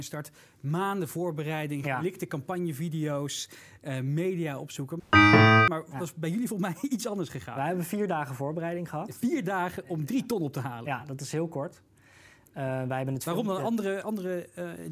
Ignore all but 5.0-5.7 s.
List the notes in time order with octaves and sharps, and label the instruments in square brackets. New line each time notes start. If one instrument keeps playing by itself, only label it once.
[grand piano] G#2 [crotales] D#6 G6 B6 D7
[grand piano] A2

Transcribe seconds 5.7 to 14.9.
Maar Ja. dat is bij jullie volgens mij iets anders gegaan. Wij hebben vier dagen voorbereiding gehad. Vier dagen om drie ton op te halen. Ja, dat is heel kort. Eh, wij hebben het Waarom dan filmpje- andere, andere, eh,